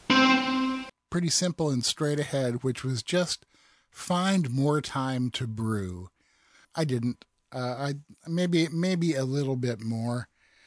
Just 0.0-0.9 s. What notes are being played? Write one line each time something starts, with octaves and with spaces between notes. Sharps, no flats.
C4